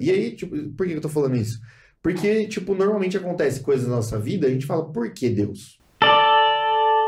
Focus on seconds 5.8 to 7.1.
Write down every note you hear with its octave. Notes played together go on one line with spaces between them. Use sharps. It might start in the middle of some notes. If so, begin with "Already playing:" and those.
A4 D5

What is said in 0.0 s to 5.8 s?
E aí, tipo, por que eu tô falando isso? Porque, tipo, normalmente acontece coisas na nossa vida, a gente fala, por que Deus?